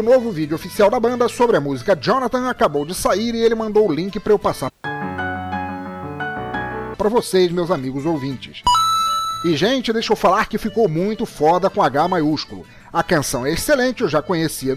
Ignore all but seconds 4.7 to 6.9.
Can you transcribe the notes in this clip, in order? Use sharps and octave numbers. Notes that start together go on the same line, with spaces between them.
D3 G#5 G#6
F#2
F#2 F#5 F#6
F#2
F#2 G#5 G#6
F#2
F#2
D3
A3 F#5 F#6
B1
B1 G#5 G#6
A3